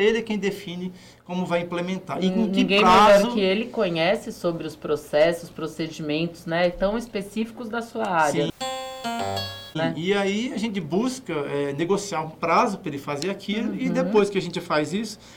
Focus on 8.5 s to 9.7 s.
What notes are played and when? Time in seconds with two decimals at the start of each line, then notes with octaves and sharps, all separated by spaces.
8.61 C4
9.04 A#3
9.20 G2
9.37 C#5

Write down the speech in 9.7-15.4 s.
né? e aí a gente busca é, negociar um prazo para ele fazer aquilo uhum. e depois que a gente faz isso,